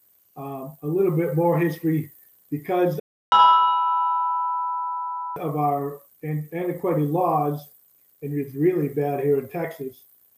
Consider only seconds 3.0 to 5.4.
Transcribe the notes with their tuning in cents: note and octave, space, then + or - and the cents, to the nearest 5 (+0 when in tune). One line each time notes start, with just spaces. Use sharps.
G#5 +5 B5 +0 E6 +0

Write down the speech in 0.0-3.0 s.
Um, a little bit more history because